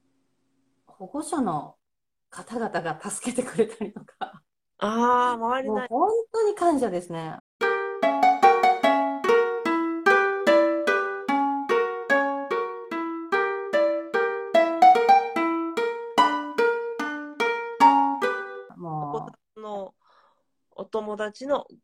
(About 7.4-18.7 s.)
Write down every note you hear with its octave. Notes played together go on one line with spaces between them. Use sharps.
G4 A#4
C#4 E5
F#5
F#4 A#4 G5
F#5
C#4 E5
F#4 A#4
E4
G4 B4
E4 D5
G4 B4
C#4
F#4 A#4
C#4 C#5
F#4 A#4
E4
G4 A#4
E4 D5
G4 A#4
E4 E5
F#5
A#4
G5
E4
A#4
D4 B5
A#4
D4
A#4
C#4 A#5
G4 B4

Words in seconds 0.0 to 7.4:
保護者の方々が助けてくれたりとか、ああ、周りのもう本当に感謝ですね。